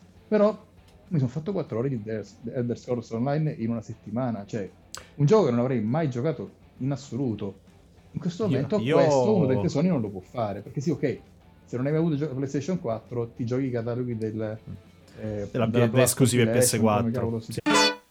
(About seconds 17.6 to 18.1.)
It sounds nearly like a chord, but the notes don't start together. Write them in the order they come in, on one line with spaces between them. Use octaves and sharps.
D4 G#3 B4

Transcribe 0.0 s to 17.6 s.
però mi sono fatto 4 ore di The Elder Scrolls Online in una settimana, cioè un gioco che non avrei mai giocato in assoluto. In questo Io- momento io- questo uno dei Sony non lo può fare, perché sì, ok, se non hai mai avuto gioco PlayStation 4 ti giochi i cataloghi del... eh, Della- della delle Plus esclusive Compilation, PS4, come cavolo si sì.